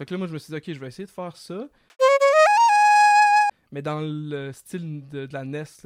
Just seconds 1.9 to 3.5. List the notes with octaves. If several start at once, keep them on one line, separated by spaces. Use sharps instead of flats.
C5
C#5
C#5
D#5
G#5
A#5
G#5